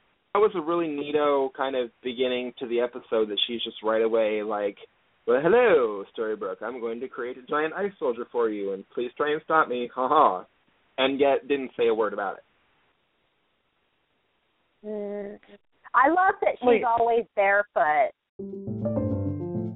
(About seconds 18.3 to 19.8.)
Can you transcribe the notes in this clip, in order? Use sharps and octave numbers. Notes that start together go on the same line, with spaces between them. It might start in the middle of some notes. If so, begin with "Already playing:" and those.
G3
G3
A2
A2 D5
G2 C5
G2
D3
F3
A2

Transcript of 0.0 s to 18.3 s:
that was a really neato kind of beginning to the episode that she's just right away like, Well hello, Storybrooke, I'm going to create a giant ice soldier for you and please try and stop me, haha and yet didn't say a word about it. Mm. I love that she's Wait. always barefoot.